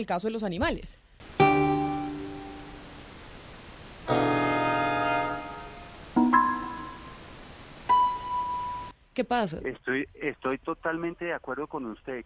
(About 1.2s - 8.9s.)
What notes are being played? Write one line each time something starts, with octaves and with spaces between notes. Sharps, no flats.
D2 G4
B2 D3 E3 D#4 G#4 F5
B3 D#4 E4
B5 C6 E6 G#6 A6
B5